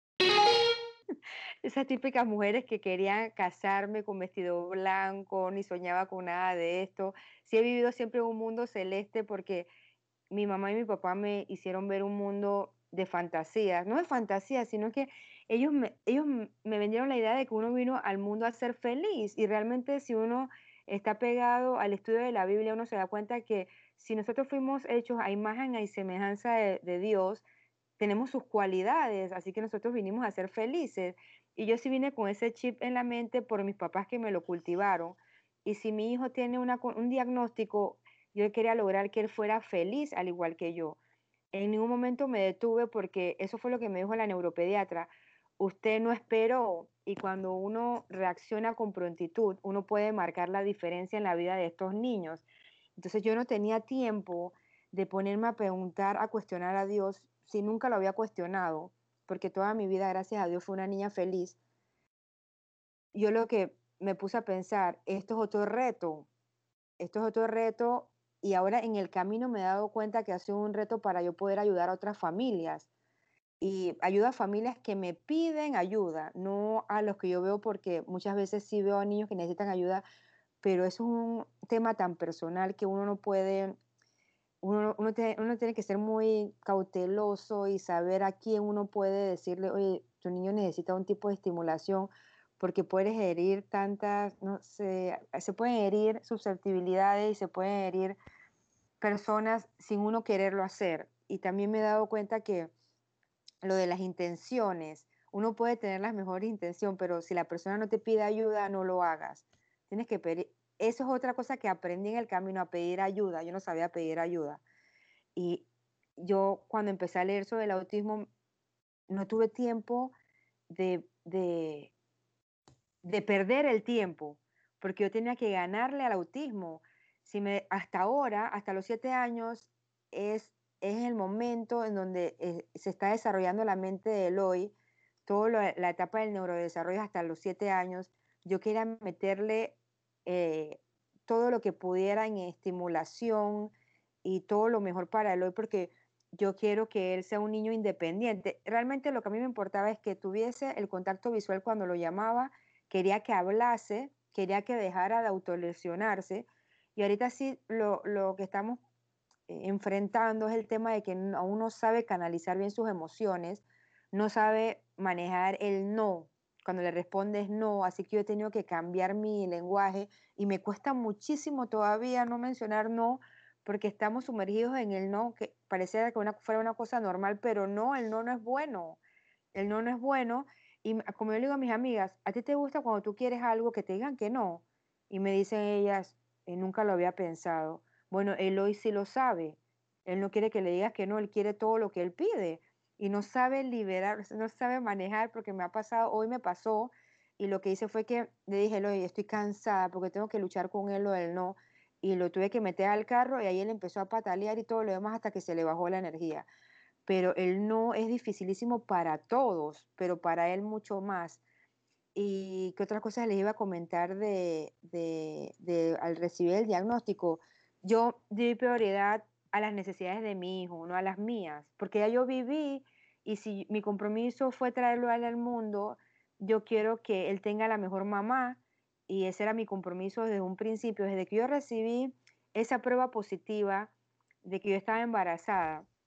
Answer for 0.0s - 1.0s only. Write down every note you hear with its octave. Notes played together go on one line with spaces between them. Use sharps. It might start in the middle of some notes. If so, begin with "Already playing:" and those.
F#4
G#4
G#5
A#4